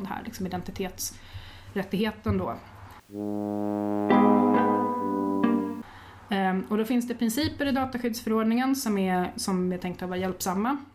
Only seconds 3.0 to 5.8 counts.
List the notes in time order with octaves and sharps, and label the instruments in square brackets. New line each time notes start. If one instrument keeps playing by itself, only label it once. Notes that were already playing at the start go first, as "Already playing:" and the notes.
[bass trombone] G#2
[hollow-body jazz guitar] G#3 G4 [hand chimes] B3 B5
[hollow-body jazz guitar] A#3 B3 G5 [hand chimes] B5
[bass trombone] G2
[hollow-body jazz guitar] A#3